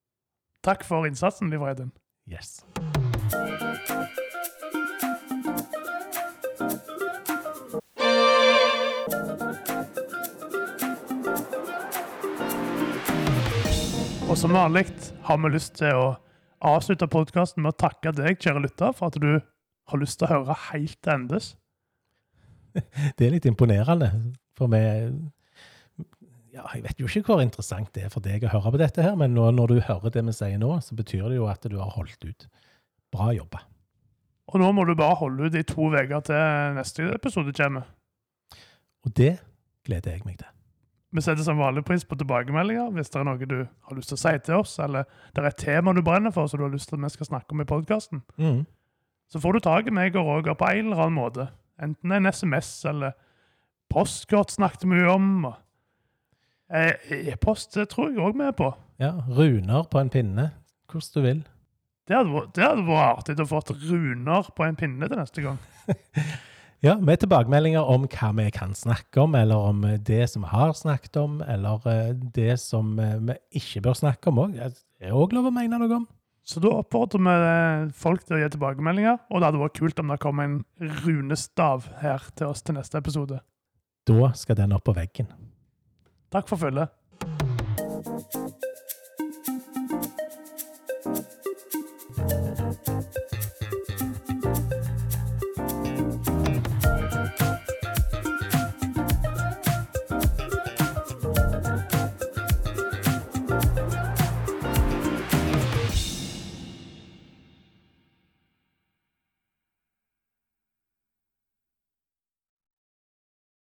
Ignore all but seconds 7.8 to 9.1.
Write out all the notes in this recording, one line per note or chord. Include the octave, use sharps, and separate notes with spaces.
A#3 C5 D5 D6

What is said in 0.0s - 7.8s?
Takk for innsatsen, Liv Reidun. Yes.